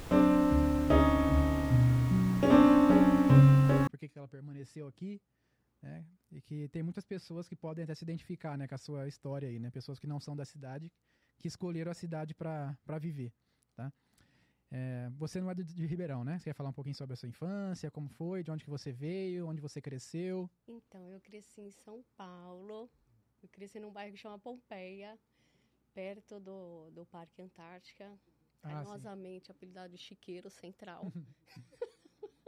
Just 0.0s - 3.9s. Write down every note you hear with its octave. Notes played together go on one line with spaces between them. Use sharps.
F#3 C4 D4
D2
D2 C#4 D#4
D2
B2
F#3
C#4
B3 C4 D4
F#3 C#4
C#3 C4
C#4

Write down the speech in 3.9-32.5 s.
Por que que ela permaneceu aqui. Né? E que tem muitas pessoas que podem até se identificar, né? Com a sua história aí, né? Pessoas que não são da cidade, que escolheram a cidade pra viver, tá? É, você não é de, de Ribeirão, né? Você quer falar um pouquinho sobre a sua infância, como foi, de onde que você veio, onde você cresceu? Então, eu cresci em São Paulo. Eu cresci num bairro que chama Pompeia, perto do, do Parque Antártica. Ah, carinhosamente apelidado de Chiqueiro Central.